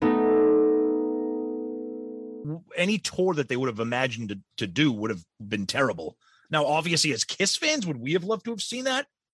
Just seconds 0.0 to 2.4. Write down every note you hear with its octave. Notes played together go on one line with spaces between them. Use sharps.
A3 B3 D#4